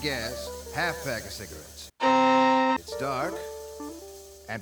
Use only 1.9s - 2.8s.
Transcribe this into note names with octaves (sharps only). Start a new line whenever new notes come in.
C4 A#5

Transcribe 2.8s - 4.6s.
It's dark, and